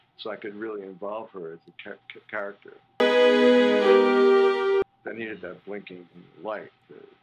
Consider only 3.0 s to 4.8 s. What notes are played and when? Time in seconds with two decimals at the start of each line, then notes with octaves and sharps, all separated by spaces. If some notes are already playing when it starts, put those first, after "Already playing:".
Already playing: G#3 B3 D#4 G#4 B4
3.81 G4 A#4